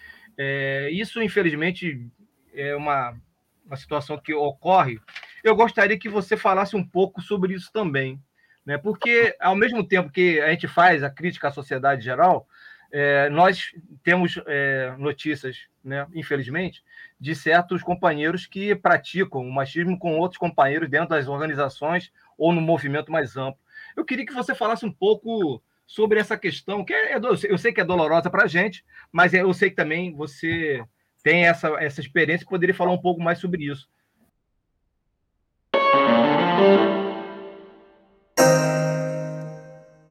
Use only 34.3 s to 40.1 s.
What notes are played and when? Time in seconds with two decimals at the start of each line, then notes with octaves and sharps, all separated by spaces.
35.75 C#5
35.93 C#3
36.07 A#2
36.24 D3
36.39 F3
36.58 G3
36.75 A2
38.38 D#3 C4 D#4 C5 A#5